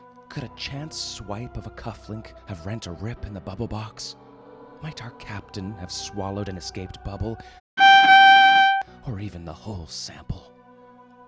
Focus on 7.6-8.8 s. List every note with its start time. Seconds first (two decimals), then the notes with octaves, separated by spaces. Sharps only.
7.79 G5
8.08 G5